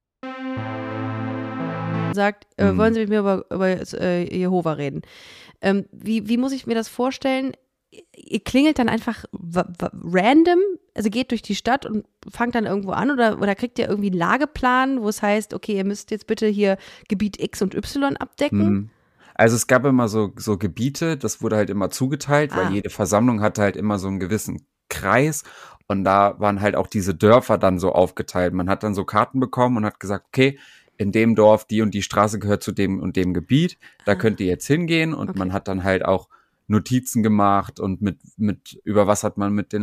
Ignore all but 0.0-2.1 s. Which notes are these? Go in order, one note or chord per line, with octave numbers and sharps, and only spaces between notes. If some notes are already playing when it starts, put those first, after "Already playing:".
C4
A2
A2
A2
E3
A3